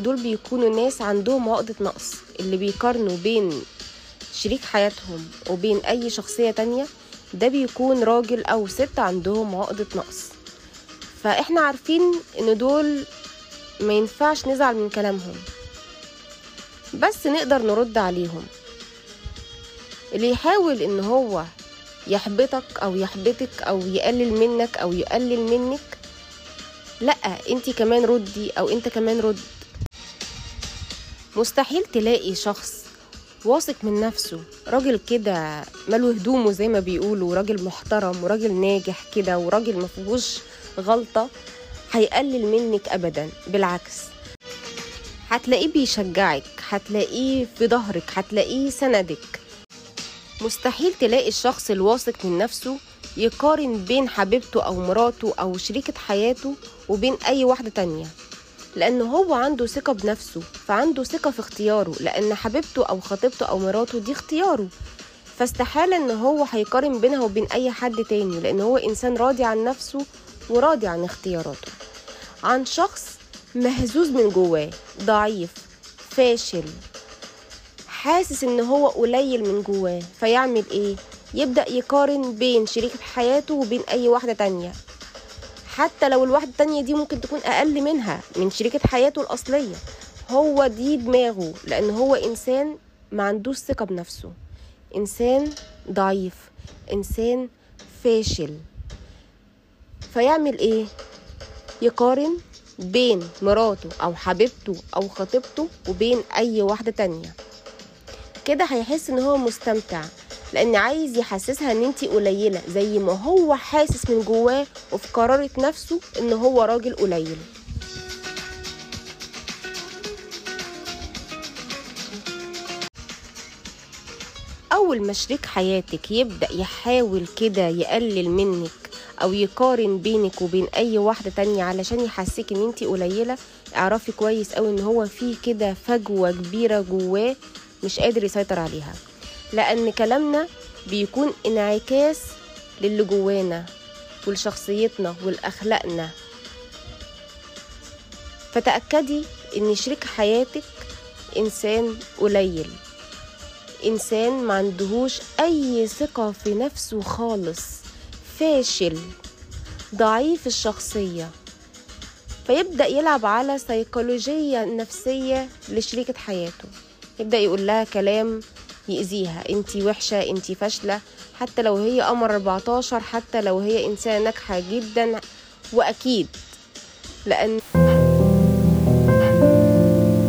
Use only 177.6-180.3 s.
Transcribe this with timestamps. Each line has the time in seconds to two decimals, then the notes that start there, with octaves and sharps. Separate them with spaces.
177.74 E2 C5
177.97 B2
178.20 G3
178.41 E2
178.64 E2
178.86 B2
179.08 A2 C5
179.30 F3
179.41 D4 D5
179.53 A2
179.75 F3 C5
179.97 A2